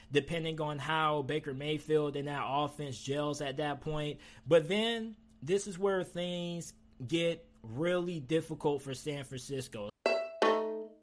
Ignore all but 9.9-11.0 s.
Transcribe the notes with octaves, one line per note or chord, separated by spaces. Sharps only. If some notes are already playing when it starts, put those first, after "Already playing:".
E5
A3 D#4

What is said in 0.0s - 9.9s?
depending on how Baker Mayfield and that offense gels at that point. But then this is where things get really difficult for San Francisco.